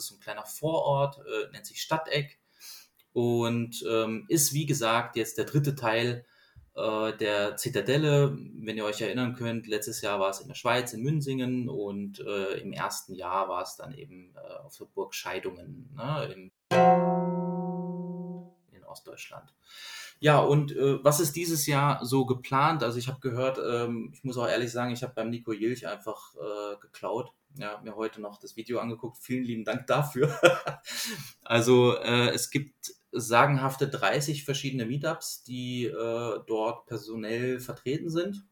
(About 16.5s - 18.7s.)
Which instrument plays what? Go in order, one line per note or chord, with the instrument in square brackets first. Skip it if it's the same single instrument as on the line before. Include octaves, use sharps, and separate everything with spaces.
[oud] F3 F#3 E5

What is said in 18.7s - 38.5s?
in Ostdeutschland. Ja, und äh, was ist dieses Jahr so geplant? Also ich habe gehört, ähm, ich muss auch ehrlich sagen, ich habe beim Nico Jilch einfach äh, geklaut. Ja, mir heute noch das Video angeguckt. Vielen lieben Dank dafür. also äh, es gibt sagenhafte 30 verschiedene Meetups, die äh, dort personell vertreten sind.